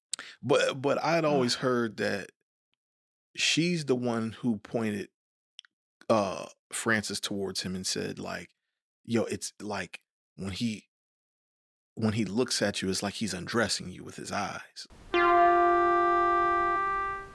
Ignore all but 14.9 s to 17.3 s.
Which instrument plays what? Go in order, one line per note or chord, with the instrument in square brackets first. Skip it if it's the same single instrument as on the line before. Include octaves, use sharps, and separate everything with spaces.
[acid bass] F4 [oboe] G4